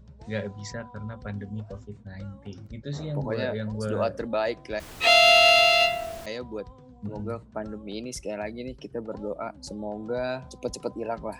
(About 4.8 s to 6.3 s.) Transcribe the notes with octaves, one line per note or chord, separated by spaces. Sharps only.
E5 F5